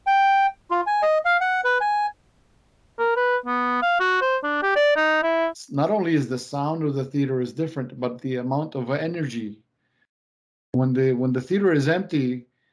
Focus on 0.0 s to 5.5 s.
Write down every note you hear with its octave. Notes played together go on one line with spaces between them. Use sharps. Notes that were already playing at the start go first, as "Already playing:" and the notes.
G5
F4
G#5
D#5
F5
F#5
B4
G#5
A#4
B4
B3
F5
F#4
C5
D4
G4
D5
D#4
E4